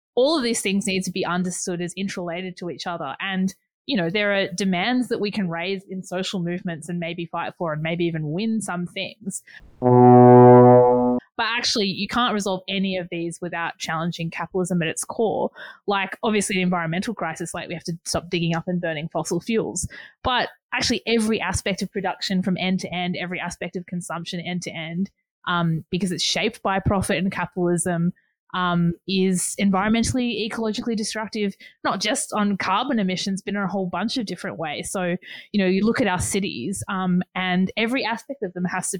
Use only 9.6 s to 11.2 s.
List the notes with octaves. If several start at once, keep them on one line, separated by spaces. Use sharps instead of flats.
B2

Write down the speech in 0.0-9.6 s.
all of these things need to be understood as interrelated to each other. And, you know, there are demands that we can raise in social movements and maybe fight for and maybe even win some things.